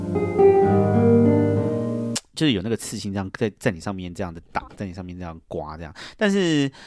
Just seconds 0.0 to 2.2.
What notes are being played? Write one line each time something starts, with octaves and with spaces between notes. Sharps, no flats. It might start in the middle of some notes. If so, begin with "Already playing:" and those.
Already playing: G2 F3 G#3
G#4
G4
G#2 D#3 G3 G#3
A#3
D4
A#2 G#3 D#4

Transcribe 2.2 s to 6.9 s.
就是有那个刺青这样在在你上面这样的打，在你上面这样刮这样，但是